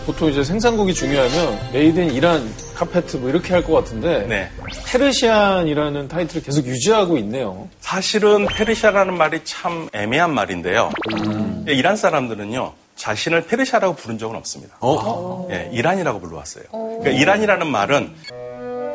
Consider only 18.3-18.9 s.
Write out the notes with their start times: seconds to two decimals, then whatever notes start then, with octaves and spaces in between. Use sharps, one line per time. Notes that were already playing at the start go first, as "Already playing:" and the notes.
Already playing: B2
18.46 B3
18.75 D4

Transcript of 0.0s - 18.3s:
보통 이제 생산국이 중요하면 made in 이란 카페트 뭐 이렇게 할 것 같은데 네. 페르시안이라는 타이틀을 계속 유지하고 있네요. 사실은 페르시아라는 말이 참 애매한 말인데요. 이란 사람들은요, 자신을 페르시아라고 부른 적은 없습니다. 예, 이란이라고 불러왔어요. 그러니까 이란이라는 말은